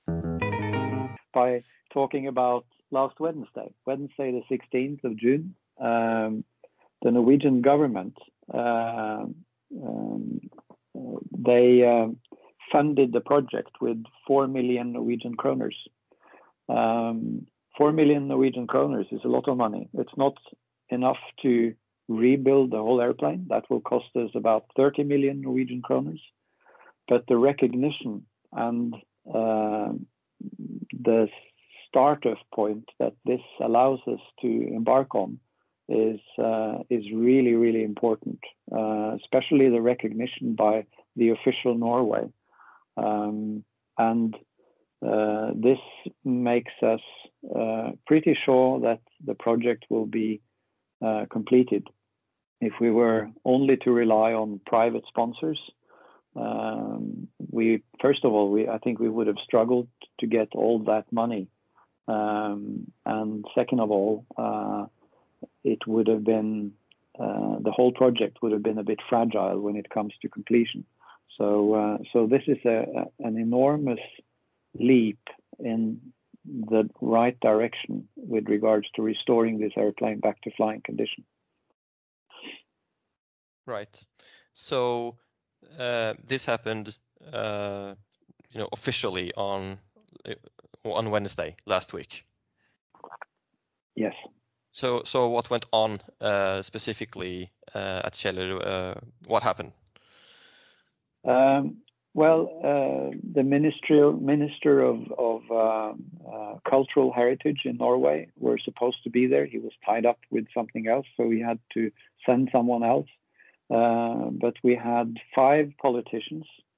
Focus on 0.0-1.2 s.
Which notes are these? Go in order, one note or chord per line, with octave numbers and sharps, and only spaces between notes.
E2
E2
G#2 B4
A#4
G#2 A4
C3 A#4
C3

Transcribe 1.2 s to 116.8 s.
by talking about last Wednesday, Wednesday the 16th of June. Um, the Norwegian government uh, um, they uh, funded the project with four million Norwegian kroners. Um, 4 million Norwegian kroners is a lot of money. It's not enough to rebuild the whole airplane. That will cost us about 30 million Norwegian kroners. But the recognition and uh, the startup point that this allows us to embark on is uh, is really really important, uh, especially the recognition by the official Norway, um, and uh, this makes us uh, pretty sure that the project will be uh, completed. If we were only to rely on private sponsors, um, we first of all, we I think we would have struggled to get all that money, um, and second of all, uh, it would have been uh, the whole project would have been a bit fragile when it comes to completion. So, uh, so this is a, a, an enormous leap in the right direction with regards to restoring this airplane back to flying condition. Right. So uh, this happened, uh, you know, officially on on Wednesday last week. Yes. So, so what went on uh, specifically uh, at Kjeller? Uh, what happened? Um, well, uh, the ministerial minister of, of uh, uh, cultural heritage in Norway were supposed to be there. He was tied up with something else, so we had to send someone else. but we had five politicians,